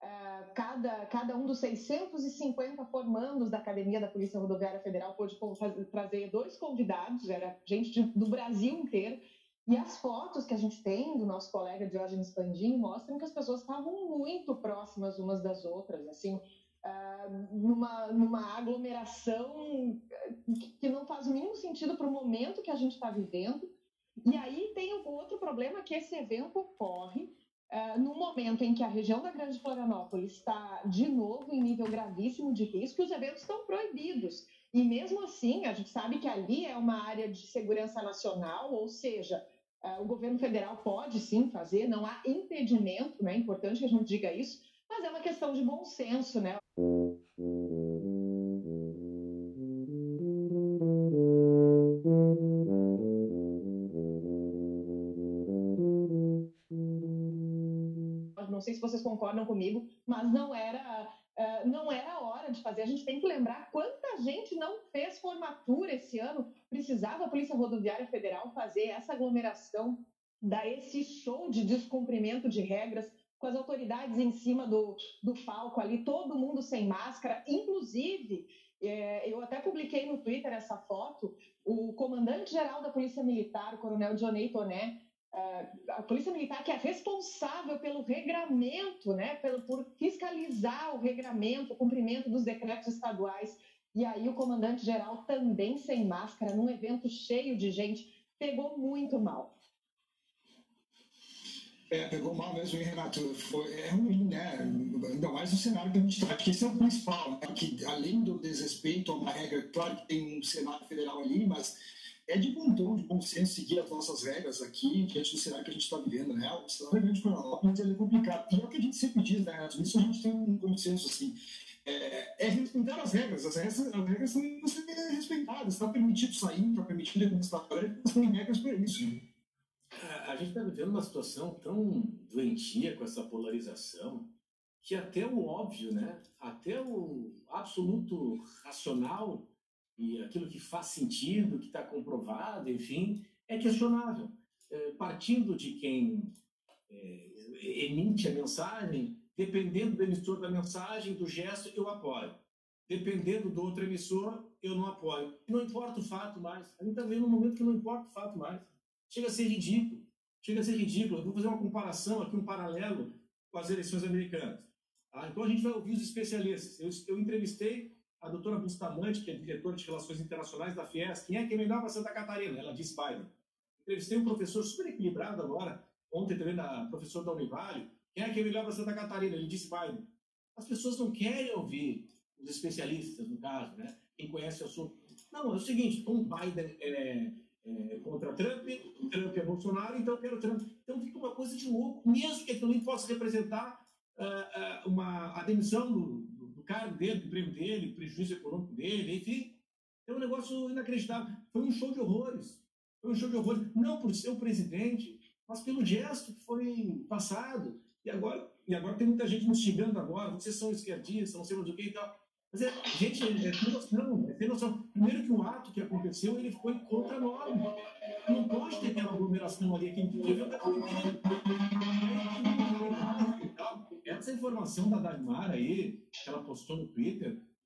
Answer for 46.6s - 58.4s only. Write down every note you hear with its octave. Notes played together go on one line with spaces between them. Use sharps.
F2
F2
E2
G2
E2
F2
C3
D3
F3
F3
E3
D3
E3
E3
G2
A2
F2
G2
E2
F2
F2
F2
F2
G2
F3
E3
E3
E3
E3
E3